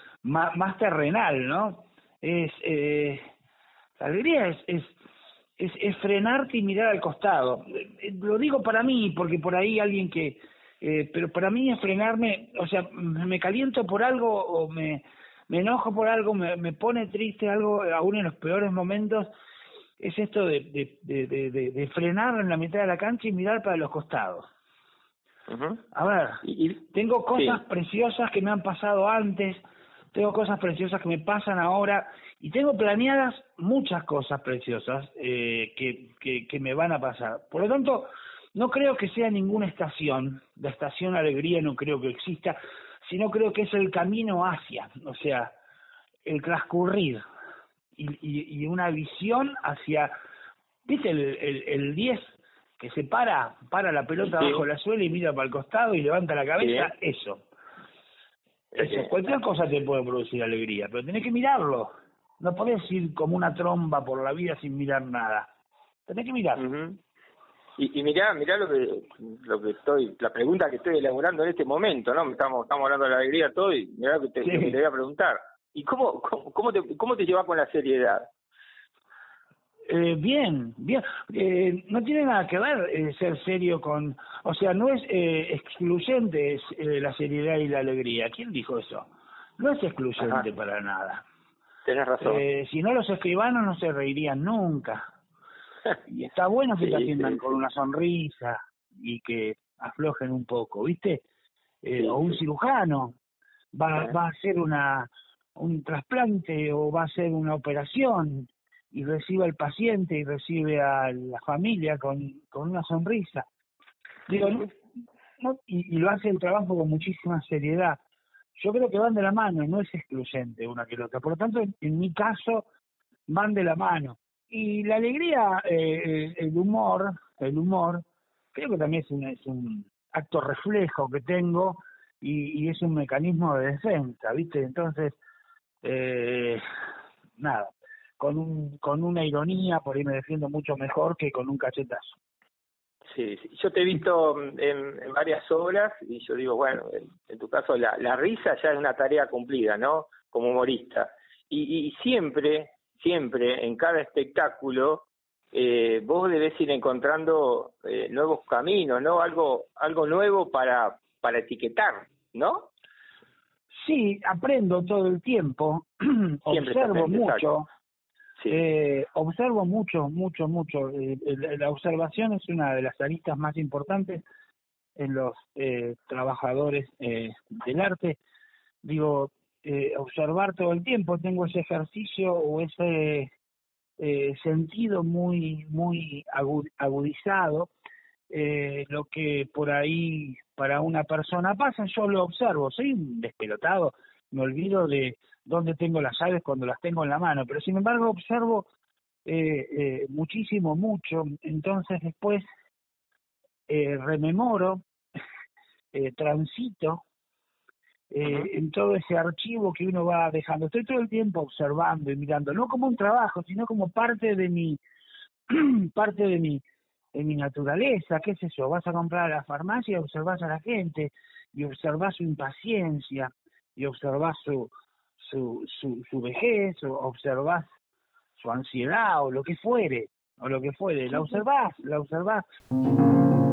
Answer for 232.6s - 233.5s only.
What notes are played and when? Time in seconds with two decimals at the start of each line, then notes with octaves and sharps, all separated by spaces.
232.71 C3
232.85 A#2 C#3
232.98 A#2 C#3
233.11 C#3 F3
233.32 A#2 C#3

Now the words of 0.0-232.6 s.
más, más, terrenal, ¿no? Es, eh, la alegría es, es, es, es frenarte y mirar al costado. Lo digo para mí, porque por ahí alguien que, eh, pero para mí es frenarme, o sea, me caliento por algo o me, me enojo por algo, me, me pone triste algo, aún en los peores momentos, es esto de, de, de, de, de frenar en la mitad de la cancha y mirar para los costados. Uh -huh. A ver, y, tengo cosas sí. preciosas que me han pasado antes, tengo cosas preciosas que me pasan ahora y tengo planeadas muchas cosas preciosas eh, que, que, que me van a pasar. Por lo tanto, no creo que sea ninguna estación, la estación alegría no creo que exista, sino creo que es el camino hacia, o sea, el transcurrir y, y, una visión hacia, ¿viste el, el, el 10 que se para, para la pelota bajo la suela y mira para el costado y levanta la cabeza? Eso. Eso, cualquier cosa te puede producir alegría, pero tenés que mirarlo. No podés ir como una tromba por la vida sin mirar nada. Tenés que mirar. Y, y mirá, mirá lo que, lo que estoy, la pregunta que estoy elaborando en este momento, ¿no? Estamos, estamos hablando de la alegría todo y mirá lo que te, te voy a preguntar. ¿Y cómo, cómo, te, cómo te llevas con la seriedad? Eh, bien, bien. Eh, no tiene nada que ver eh, ser serio con... O sea, no es eh, excluyente es, eh, la seriedad y la alegría. ¿Quién dijo eso? No es excluyente para nada. Tienes razón. Si no, los escribanos no se reirían nunca. y está bueno que te atiendan con una sonrisa y que aflojen un poco, ¿viste? Eh, o un cirujano va, va a hacer una un trasplante o va a hacer una operación y recibe al paciente y recibe a la familia con, con una sonrisa. Digo, no, y, y, lo hace el trabajo con muchísima seriedad. Yo creo que van de la mano, no es excluyente una que la otra. Por lo tanto, en mi caso, van de la mano. Y la alegría, eh, el humor, el humor, creo que también es un, es un acto reflejo que tengo y, es un mecanismo de defensa, ¿viste? Entonces, eh, nada, con, un, con una ironía por ahí me defiendo mucho mejor que con un cachetazo. Sí, sí. yo te he visto en, en, varias obras y yo digo, bueno, en, en tu caso la, la, risa ya es una tarea cumplida, ¿no? Como humorista. Y, y siempre, siempre, en cada espectáculo, eh, vos debes ir encontrando eh, nuevos caminos, ¿no? Algo, algo nuevo para, para etiquetar, ¿no? Sí, aprendo todo el tiempo, observo mucho, sí. eh, observo mucho, mucho, mucho. Eh, la observación es una de las aristas más importantes en los eh, trabajadores del arte. Digo, eh, observar todo el tiempo, tengo ese ejercicio o ese eh, sentido muy, muy agudizado, eh, lo que por ahí para una persona pasa, yo lo observo, soy un despelotado, me olvido de dónde tengo las llaves cuando las tengo en la mano, pero sin embargo observo eh, eh, muchísimo, mucho, entonces después eh, rememoro, eh, transito eh, uh -huh. en todo ese archivo que uno va dejando. Estoy todo el tiempo observando y mirando, no como un trabajo, sino como parte de mi, parte de mi, de mi naturaleza, qué es eso, vas a comprar a la farmacia y observas a la gente, y observas su impaciencia, y observas su, su, su, su vejez, o observas su ansiedad, o lo que fuere, o lo que fuere, la observas, la observas,